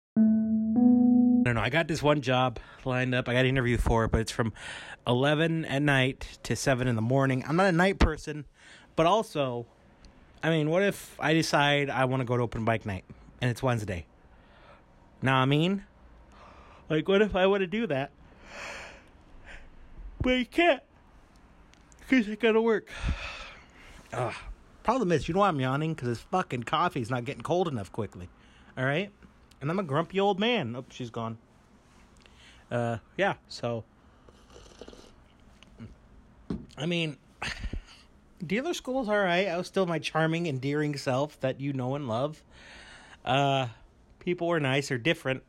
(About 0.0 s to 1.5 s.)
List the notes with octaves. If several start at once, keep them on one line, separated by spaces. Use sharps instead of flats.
A3
B3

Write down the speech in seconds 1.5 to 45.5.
don't know. I got this one job lined up. I got an interview for it, but it's from 11 at night to 7 in the morning. I'm not a night person, but also, I mean, what if I decide I want to go to open mic night and it's Wednesday? Now, I mean, like, what if I want to do that? But you can't because I gotta work. Ugh. Problem is, you know why I'm yawning? Because this fucking coffee's not getting cold enough quickly. All right? And I'm a grumpy old man. Oh, she's gone. Uh, yeah, so. I mean, dealer school's alright. I was still my charming, endearing self that you know and love. Uh, people were nice or different.